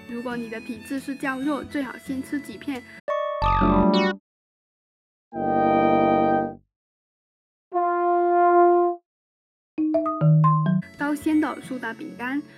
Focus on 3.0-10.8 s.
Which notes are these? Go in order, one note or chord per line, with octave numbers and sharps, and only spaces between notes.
D5 D#5 C#6
F#1 A5 D6 D#6
F#3 G3 A3 D4 F4
F#4
G1 A#3 E4 D#5 G5
F4
D#4
E5
D#6
D#3
C6
F#3